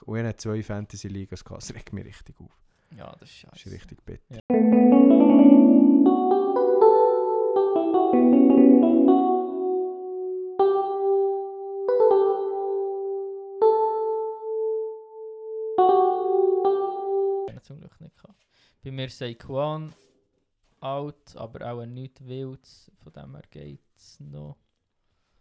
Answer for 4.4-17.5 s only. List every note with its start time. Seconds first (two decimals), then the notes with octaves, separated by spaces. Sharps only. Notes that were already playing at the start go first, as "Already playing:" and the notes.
4.50 B3
4.54 A3
4.72 B3
4.92 C#4
5.10 E4
5.20 D4
5.30 C#4
5.39 D4
6.06 F#4
6.31 G4
6.56 B4
6.81 A4
7.56 G4
7.76 E4
7.94 F#4
8.13 B3
8.33 C#4
8.50 C#4
8.57 B3
8.83 E4
9.08 F#4
10.59 G4
11.88 B4
12.00 A4
12.11 G4
13.62 A4
15.78 F#4
15.89 G4
16.65 G4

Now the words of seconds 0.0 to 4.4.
Und er hat zwei Fantasy-Ligas gehabt. Das regt mich richtig auf. Ja, das ist Das ist scheiße. richtig bitter.